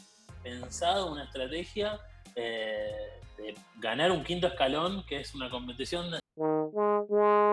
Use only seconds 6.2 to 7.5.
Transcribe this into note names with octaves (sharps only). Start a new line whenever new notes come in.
D#3
G#3
G#3